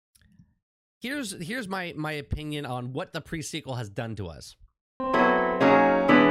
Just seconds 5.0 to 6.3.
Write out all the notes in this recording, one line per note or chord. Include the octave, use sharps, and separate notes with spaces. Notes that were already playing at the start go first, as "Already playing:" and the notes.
Already playing: C4
F#3 B3 E4 A4
F#3 A#3 C#4 D#4 G#4
E3 G#3 B3 D4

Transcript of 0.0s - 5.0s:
Here's here's my my opinion on what the pre-sequel has done to us.